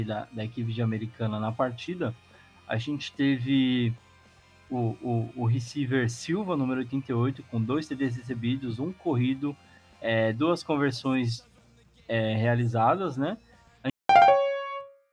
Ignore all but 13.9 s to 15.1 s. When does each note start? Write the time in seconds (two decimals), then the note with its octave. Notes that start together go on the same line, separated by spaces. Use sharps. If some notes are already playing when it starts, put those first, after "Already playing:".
14.09 G5
14.16 F5
14.22 G5
14.28 C#5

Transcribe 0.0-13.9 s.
da, da equipe de americana na partida. A gente teve o, o, o receiver Silva, número 88, com dois TDs recebidos, um corrido, é, duas conversões é, realizadas, né? A